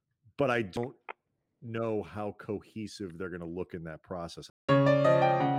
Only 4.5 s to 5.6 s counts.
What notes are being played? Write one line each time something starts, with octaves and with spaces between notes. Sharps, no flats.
C#3 C#5
D5
F3 D#5
G5
C#3 F#5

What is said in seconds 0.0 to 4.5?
But I don't know how cohesive they're going to look in that process.